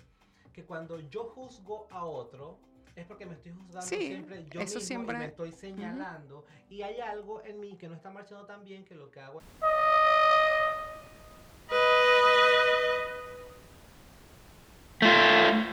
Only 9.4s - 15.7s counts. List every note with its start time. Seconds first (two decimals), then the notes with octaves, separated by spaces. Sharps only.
9.63 D#5
11.71 B4 D#5
15.02 A3 F4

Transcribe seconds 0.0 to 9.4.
que cuando yo juzgo a otro, es porque me estoy juzgando Sí, siempre yo eso mismo siempre- y me estoy señalando. Y hay algo en mí que no está marchando tan bien que lo que hago